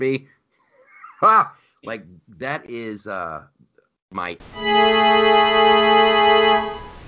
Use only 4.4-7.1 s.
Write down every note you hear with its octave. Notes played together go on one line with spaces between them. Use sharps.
A3 G#4 B5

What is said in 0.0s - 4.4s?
be. Ha! Like that is uh my.